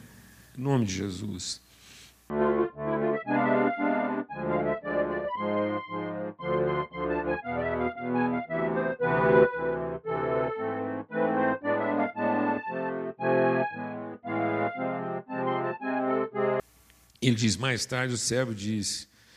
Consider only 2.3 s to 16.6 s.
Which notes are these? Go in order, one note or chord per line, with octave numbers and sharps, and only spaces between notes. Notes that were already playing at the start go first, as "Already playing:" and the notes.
Already playing: D2 D3 A3
F4
F4
D2 D3 A3
E4
F4
E5
C3 G#3 B3 D4 G#5
F5
E5
F5
C3 G#3 B3 D4
D2 D3 F3 G#3 G#5
F5
E5
D2 D3 F3 G#3 D5
D5
B5
G#2 F3 G#3 C6
G#2 F3 G#3
D2 D3 F3 C6
C6
D2 D3 F3 C6
A5
G#5
E2 B2 B3 F5
D5
E5
F5
E2 B2 B3 F5
G#5
F5
D2 C3 E3 B3 E5
C5
D2 C3 E3 B3 B4
D2 C3 E3
D2 C3 E3 A4
G#2 E3 A3 C4
G#2 E3 A3 C4 B4
C5
A2 G#3 B3 D4 D5
E5
F5
A2 G#3 B3 D4 A5
C3 F3 A3
C3 F3 A3 G#5
A2 E3 G#3 B3
A2 E3 G#3 B3 F5
C3 F3 G#3 C4
C3 F3 G#3 C4 A5
C6
A5
C3 G#3 C4 G#5
A4
C3 G#3 C4 G#4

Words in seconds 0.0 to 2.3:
Em nome de Jesus.